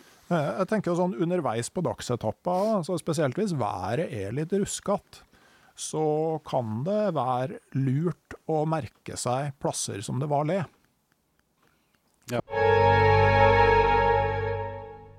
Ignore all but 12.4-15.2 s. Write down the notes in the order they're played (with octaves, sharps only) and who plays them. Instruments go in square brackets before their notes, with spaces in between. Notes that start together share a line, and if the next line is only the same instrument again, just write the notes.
[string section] G1 A4 A#4 C#5 G#5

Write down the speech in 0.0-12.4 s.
Eh, Jeg tenker sånn underveis på dagsetappa, så spesielt hvis været er litt ruskete, så kan det være lurt å merke seg plasser som det var le. Ja.